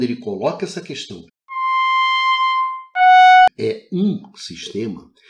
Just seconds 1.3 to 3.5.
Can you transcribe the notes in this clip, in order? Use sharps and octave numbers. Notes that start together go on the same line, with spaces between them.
C6
F#5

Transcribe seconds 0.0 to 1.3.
ele coloca essa questão,